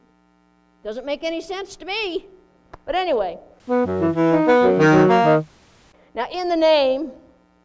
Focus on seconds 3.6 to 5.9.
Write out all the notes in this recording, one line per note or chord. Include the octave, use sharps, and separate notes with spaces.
B3
F#2
E3
E3
D#4
B3
F#2
D#3
F#3
A#3
D#3